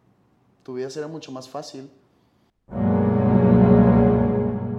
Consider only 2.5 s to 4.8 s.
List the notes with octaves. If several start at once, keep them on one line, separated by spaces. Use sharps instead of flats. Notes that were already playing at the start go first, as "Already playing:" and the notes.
C#2 G2 B2 F#3 G#3 A#3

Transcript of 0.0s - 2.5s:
Tu vida sería mucho más fácil.